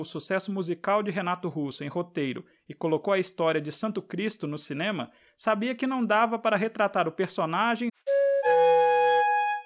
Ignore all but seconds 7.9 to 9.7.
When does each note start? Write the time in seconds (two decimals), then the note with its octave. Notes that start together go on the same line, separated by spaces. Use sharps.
8.07 C#5
8.44 B4 G#5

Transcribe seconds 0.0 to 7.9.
sucesso musical de Renato Russo em roteiro e colocou a história de Santo Cristo no cinema, sabia que não dava para retratar o personagem